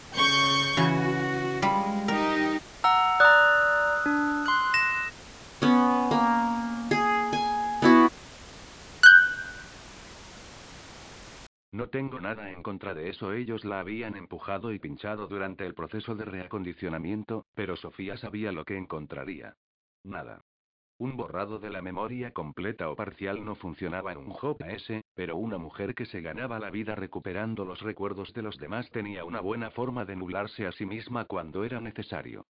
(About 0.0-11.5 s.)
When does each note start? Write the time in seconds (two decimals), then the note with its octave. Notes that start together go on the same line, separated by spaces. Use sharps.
0.15 C#3 C#6 G6
0.77 C#3 E3 F#4
1.62 G3 G#3 F4 B5
2.08 D#4 G4 A#4
2.84 F#5 A#5 E6
3.20 D5 A#5 D#6 F#6
4.06 D4
4.46 C6 F#6
4.74 A#6 E7
5.62 B3 C#4
6.11 A#3
6.91 G#4
7.33 G#5
7.82 B3 E4 F#4
9.03 F#6 G6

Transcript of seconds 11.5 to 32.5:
No tengo nada en contra de eso. Ellos la habían empujado y pinchado durante el proceso de reacondicionamiento, pero Sofía sabía lo que encontraría. Nada. Un borrado de la memoria completa o parcial no funcionaba en un JS, pero una mujer que se ganaba la vida recuperando los recuerdos de los demás tenía una buena forma de nularse a sí misma cuando era necesario.